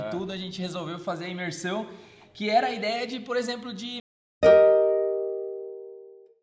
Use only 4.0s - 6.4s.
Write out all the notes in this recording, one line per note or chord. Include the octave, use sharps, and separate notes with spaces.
G4 A#4 D#5